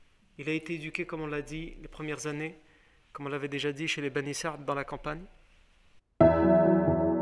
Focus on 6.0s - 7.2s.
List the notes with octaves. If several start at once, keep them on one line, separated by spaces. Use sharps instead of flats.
E2 E5
F#3
F#3
E2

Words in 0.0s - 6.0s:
Il a été éduqué, comme on l'a dit, les premières années, comme on l'avait déjà dit, chez les Banissards dans la campagne.